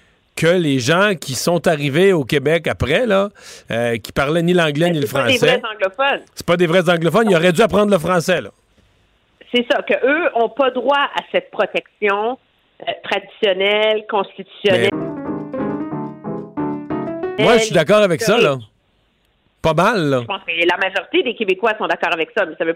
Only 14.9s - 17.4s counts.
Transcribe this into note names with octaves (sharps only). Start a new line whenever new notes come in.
C3 D#3 G3 D#4
E4
D4
C#4
C3 D#3 G#3 D4
C4
C3 D#3 G#3 C#4
D4
D#4
D3 F#3 A3
C3 E3 G#3
D3 F#3 A3 D4
C#3 F#3 A3 D#4
E4
F#4